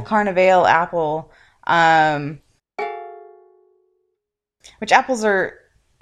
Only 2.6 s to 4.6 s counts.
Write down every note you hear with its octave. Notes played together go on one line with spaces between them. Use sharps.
F#4 G#4 A4 F5 G5 G#5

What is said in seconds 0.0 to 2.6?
the Carnivale apple, um,